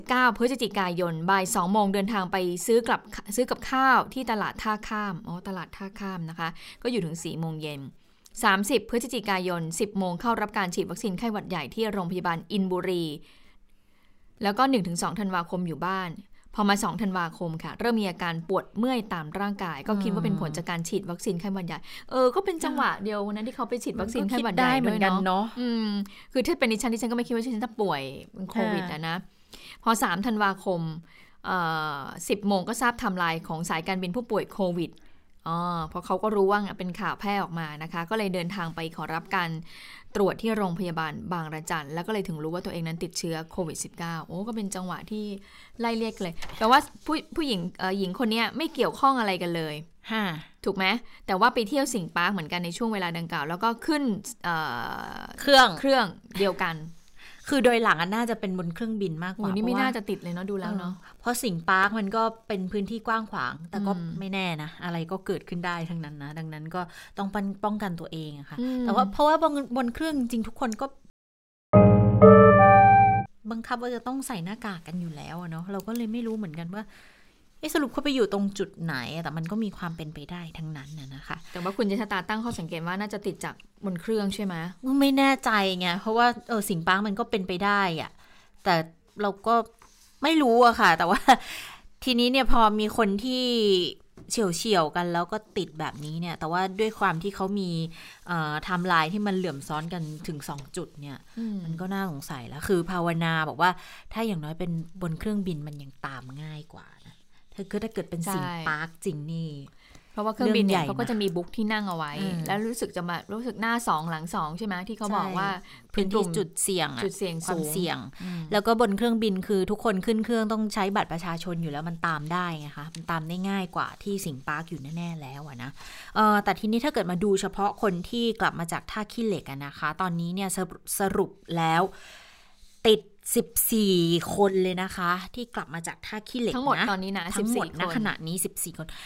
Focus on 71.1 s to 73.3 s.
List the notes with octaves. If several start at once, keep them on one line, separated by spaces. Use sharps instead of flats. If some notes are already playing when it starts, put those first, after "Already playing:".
A#1 G#2 G3 G#4
G3 A4 D5
G5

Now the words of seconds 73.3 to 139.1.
บังคับว่าจะต้องใส่หน้ากากกันอยู่แล้วเนาะเราก็เลยไม่รู้เหมือนกันว่าสรุปเขาไปอยู่ตรงจุดไหน แต่มันก็มีความเป็นไปได้ทั้งนั้นน่ะนะคะ แต่ว่าคุณยชตาตั้งข้อสังเกตว่าน่าจะติดจากบนเครื่องใช่ไหมไม่แน่ใจไงเพราะว่าเออสิงห์ปาร์คมันก็เป็นไปได้อะแต่เราก็ไม่รู้อะค่ะ แต่ว่าทีนี้เนี่ยพอมีคนที่เฉี่ยวเฉี่ยวกันแล้วก็ติดแบบนี้เนี่ย แต่ว่าด้วยความที่เขามีไทม์ไลน์ที่มันเหลื่อมซ้อนกันถึงสองจุดเนี่ยมันก็น่าสงสัยแล้วคือภาวนาบอกว่าถ้าอย่างน้อยเป็นบนเครื่องบินมันยังตามง่ายกว่านะถ้าเกิดถ้าเกิดเป็นสิงปาร์คจริงนี่ราะว่าเครื่องบินเนี่ยเขาก็จะมีบุ๊กที่นั่งเอาไว้แล้วรู้สึกจะมารู้สึกหน้าสองหลังสองใช่ไหมที่เขาบอกว่าพื้นที่จุดเสี่ยงจุดเสี่ยงความเสี่ยงแล้วก็บนเครื่องบินคือทุกคนขึ้นเครื่องต้องใช้บัตรประชาชนอยู่แล้วมันตามได้ไงคะมันตามได้ง่ายกว่าที่สิงปาร์กอยู่แน่ๆแล้วนะเออแต่ทีนี้ถ้าเกิดมาดูเฉพาะคนที่กลับมาจากท่าขี้เหล็กนะคะ ตอนนี้เนี่ยสรุปแล้วติด 14 คนเลยนะคะ ที่กลับมาจากท่าขี้เหล็กนะทั้งหมดตอนนี้นะทั้งหมดณขณะนี้ 14 คน